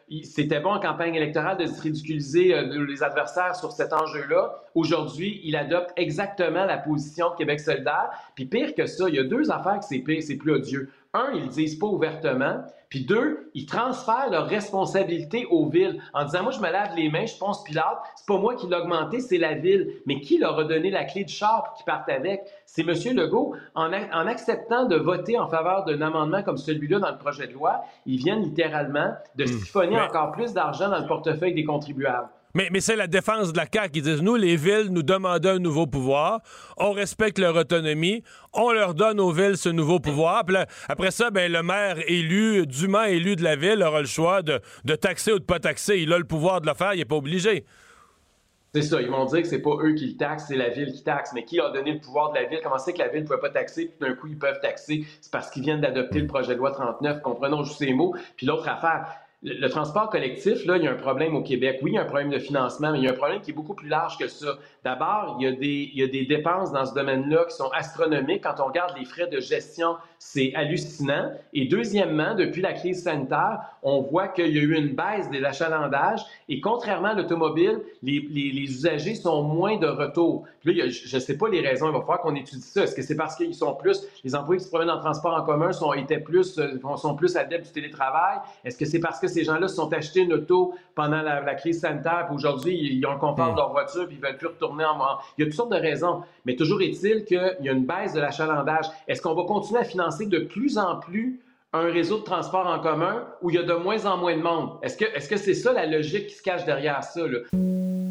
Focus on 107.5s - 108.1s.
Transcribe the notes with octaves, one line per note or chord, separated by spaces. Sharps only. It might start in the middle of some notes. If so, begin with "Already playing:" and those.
F#3